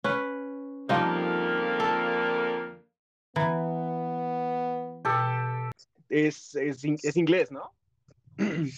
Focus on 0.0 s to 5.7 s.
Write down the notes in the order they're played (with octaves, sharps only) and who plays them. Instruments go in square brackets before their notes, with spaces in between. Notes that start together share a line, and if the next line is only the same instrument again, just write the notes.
[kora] C#4 B4
[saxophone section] F2 D3 A#3 [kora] F3 G3 D#4
[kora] A4
[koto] E3 [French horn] B3 [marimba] A#5
[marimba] B2 [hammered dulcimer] G4 A4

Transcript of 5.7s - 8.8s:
es, es, es, inglés, ¿no?